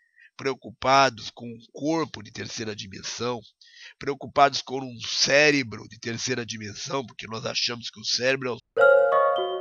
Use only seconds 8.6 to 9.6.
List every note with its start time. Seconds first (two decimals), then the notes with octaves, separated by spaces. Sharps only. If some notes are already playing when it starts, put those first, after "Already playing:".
8.77 A#4 C5 C#5 F5 G#5 F6
9.12 C#5 D#5 F5 C#6 D#6
9.36 F#4 G7